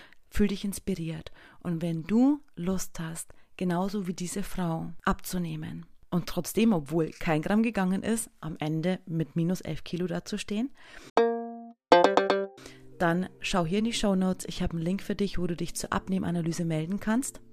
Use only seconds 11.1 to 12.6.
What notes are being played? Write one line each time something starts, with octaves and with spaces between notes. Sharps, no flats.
A#3
F3
G3
G3
G3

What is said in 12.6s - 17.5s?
dann schau hier in die Show Notes. Ich habe einen Link für dich, wo du dich zur Abnehmanalyse melden kannst.